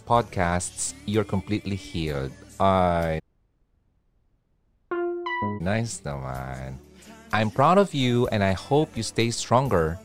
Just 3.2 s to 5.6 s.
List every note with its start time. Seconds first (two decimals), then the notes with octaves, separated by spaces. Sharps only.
4.91 F4
5.26 B5
5.42 G#2